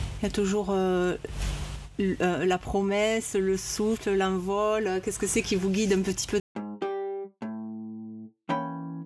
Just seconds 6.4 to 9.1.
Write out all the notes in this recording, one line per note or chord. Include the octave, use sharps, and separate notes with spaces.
G#2
G3 G4
A2
E3 A#3 C#4 G5 B5